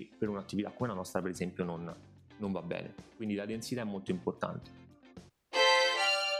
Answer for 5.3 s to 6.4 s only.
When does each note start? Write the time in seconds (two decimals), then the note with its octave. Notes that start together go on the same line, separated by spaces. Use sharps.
5.55 F4 A4 C5 G6 B6
5.97 D5 G5 F6